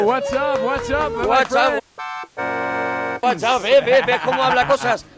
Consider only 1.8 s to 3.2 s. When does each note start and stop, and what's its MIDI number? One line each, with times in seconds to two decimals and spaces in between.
1.99 2.23 78
1.99 2.23 81
1.99 2.23 84
1.99 2.23 86
1.99 2.23 88
1.99 2.23 91
2.38 3.16 42
2.38 3.16 46
2.38 3.16 70
2.38 3.16 72
2.38 3.16 74
2.38 3.16 78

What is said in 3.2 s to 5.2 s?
what's up? ¿Ves, ves, ves cómo habla cosas?